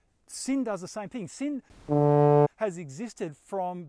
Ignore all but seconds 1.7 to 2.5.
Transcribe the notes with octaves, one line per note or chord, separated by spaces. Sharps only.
D3